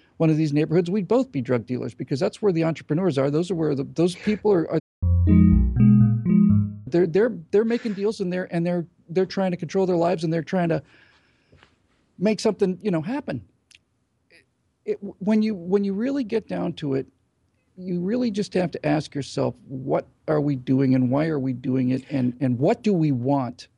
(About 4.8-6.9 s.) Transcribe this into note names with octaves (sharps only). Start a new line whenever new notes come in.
F2
F3 G#3 D#4
B1
B2 G#3
A#2
F3 G#3
G#2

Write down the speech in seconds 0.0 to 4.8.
one of these neighborhoods, we'd both be drug dealers because that's where the entrepreneurs are. Those are where the, those people are, are.